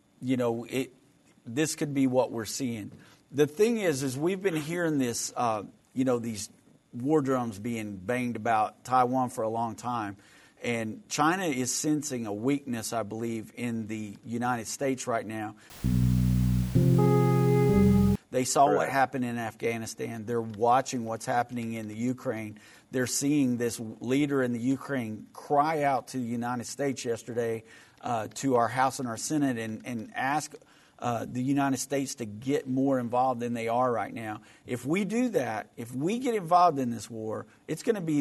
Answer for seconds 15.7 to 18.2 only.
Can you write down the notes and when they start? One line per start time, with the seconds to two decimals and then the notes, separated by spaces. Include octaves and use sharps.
15.84 B1
16.75 C3 F3
16.99 G#4
17.69 F1 G3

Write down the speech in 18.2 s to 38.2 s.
They saw what happened in Afghanistan. They're watching what's happening in the Ukraine. They're seeing this leader in the Ukraine cry out to the United States yesterday, uh, to our House and our Senate, and, and ask uh, the United States to get more involved than they are right now. If we do that, if we get involved in this war, it's going to be